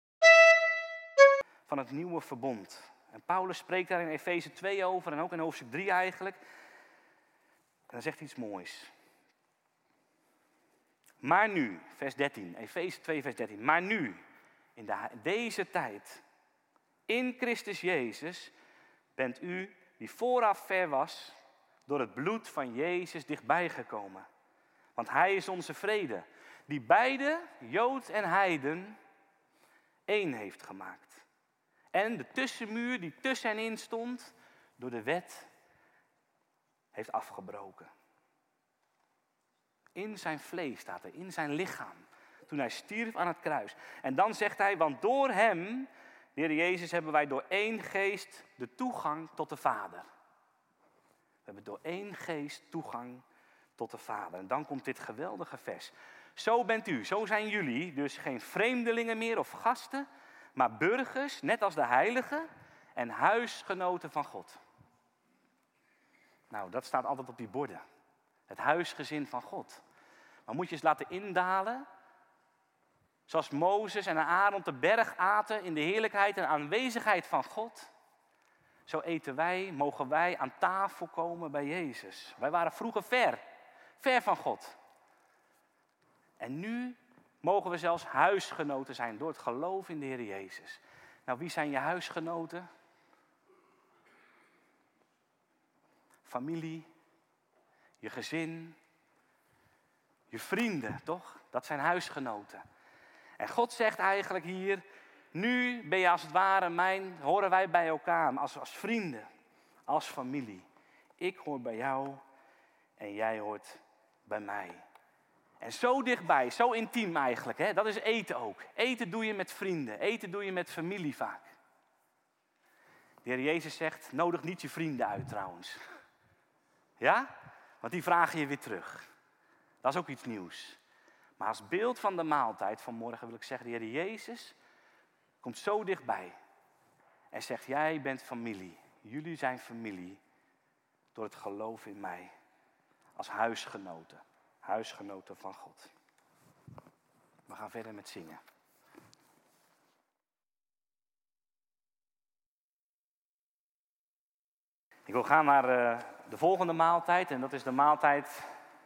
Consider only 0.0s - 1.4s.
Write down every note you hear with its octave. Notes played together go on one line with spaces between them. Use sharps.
E5
C#5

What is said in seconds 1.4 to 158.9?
van het nieuwe verbond. En Paulus spreekt daar in Efeze 2 over en ook in hoofdstuk 3 eigenlijk. En dan zegt hij iets moois. Maar nu, vers 13, Efeze 2, vers 13. Maar nu, in de, deze tijd, in Christus Jezus, bent u, die vooraf ver was, door het bloed van Jezus dichtbij gekomen. Want Hij is onze vrede, die beide, Jood en Heiden, één heeft gemaakt. En de tussenmuur die tussen hen in stond, door de wet, heeft afgebroken. In zijn vlees staat er, in zijn lichaam toen hij stierf aan het kruis. En dan zegt hij, want door hem, Heer Jezus, hebben wij door één geest de toegang tot de Vader. We hebben door één geest toegang tot de Vader. En dan komt dit geweldige vers. Zo bent u, zo zijn jullie, dus geen vreemdelingen meer of gasten, maar burgers, net als de heiligen en huisgenoten van God. Nou, dat staat altijd op die borden. Het huisgezin van God. Maar moet je eens laten indalen Zoals Mozes en Aaron de berg aten in de heerlijkheid en aanwezigheid van God. Zo eten wij, mogen wij aan tafel komen bij Jezus. Wij waren vroeger ver, ver van God. En nu mogen we zelfs huisgenoten zijn door het geloof in de Heer Jezus. Nou, wie zijn je huisgenoten? Familie, je gezin, je vrienden, toch? Dat zijn huisgenoten. En God zegt eigenlijk hier, nu ben je als het ware mijn, horen wij bij elkaar, als, als vrienden, als familie. Ik hoor bij jou en jij hoort bij mij. En zo dichtbij, zo intiem eigenlijk, hè? dat is eten ook. Eten doe je met vrienden, eten doe je met familie vaak. De Heer Jezus zegt, nodig niet je vrienden uit trouwens. Ja? Want die vragen je weer terug. Dat is ook iets nieuws. Maar als beeld van de maaltijd van morgen wil ik zeggen, de Heer Jezus komt zo dichtbij. En zegt, jij bent familie. Jullie zijn familie door het geloof in mij. Als huisgenoten. Huisgenoten van God. We gaan verder met zingen. Ik wil gaan naar eh, de volgende maaltijd. En dat is de maaltijd